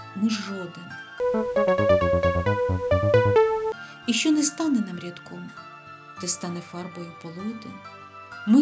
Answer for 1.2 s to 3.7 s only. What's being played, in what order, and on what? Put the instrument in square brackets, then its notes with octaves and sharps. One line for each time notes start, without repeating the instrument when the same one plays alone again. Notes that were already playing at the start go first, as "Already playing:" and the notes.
Already playing: [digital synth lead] B4
[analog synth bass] A3
[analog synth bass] G#3 [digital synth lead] C#5
[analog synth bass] F#3 [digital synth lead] C#5
[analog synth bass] G#2 [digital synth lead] C#5
[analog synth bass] F#2 [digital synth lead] D5
[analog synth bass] F2 [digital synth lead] C#5
[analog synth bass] F2
[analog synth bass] F2 [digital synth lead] C#5
[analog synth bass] F2
[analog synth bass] G#2 [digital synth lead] B4
[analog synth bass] F#2
[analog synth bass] F#2 [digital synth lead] D5
[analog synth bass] G#2
[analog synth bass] A2 [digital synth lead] B4
[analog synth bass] G#2
[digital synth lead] A4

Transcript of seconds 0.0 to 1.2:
ми жоден,